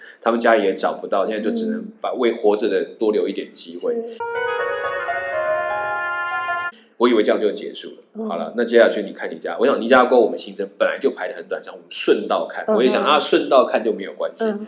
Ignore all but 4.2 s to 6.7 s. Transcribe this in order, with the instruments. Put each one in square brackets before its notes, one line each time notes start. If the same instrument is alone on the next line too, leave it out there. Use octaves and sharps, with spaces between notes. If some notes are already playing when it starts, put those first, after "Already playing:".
Already playing: [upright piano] A#4
[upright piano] B4 [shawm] F#5
[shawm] G#4
[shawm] F#4 [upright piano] C#5
[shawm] G#4
[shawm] G#4 [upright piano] C#5
[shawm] F#4
F4
[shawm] F#4 [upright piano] F5
[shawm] F4 [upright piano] D#5
[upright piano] D#5
F5
G#5
G#5
F#5
F5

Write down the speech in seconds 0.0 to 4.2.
他们家也找不到，现在就只能把为活着的多留一点机会。